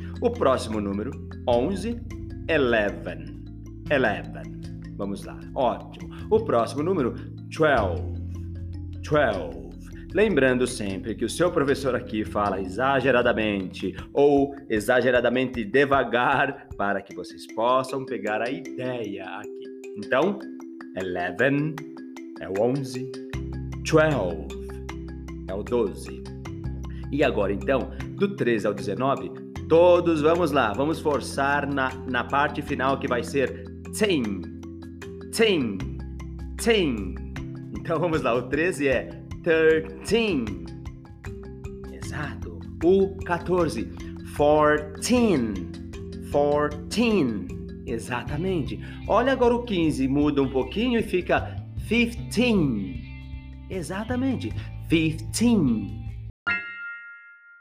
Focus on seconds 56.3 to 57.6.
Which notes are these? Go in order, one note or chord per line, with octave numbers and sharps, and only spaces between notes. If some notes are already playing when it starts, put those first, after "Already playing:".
F6 G#6 A#6 C7 E7